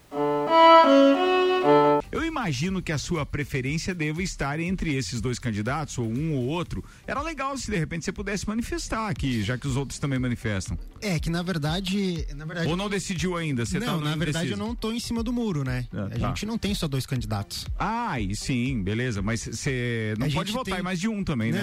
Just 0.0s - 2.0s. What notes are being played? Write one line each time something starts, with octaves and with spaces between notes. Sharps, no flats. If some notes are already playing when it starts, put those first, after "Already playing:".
D3
E4
C#4
F#4
D3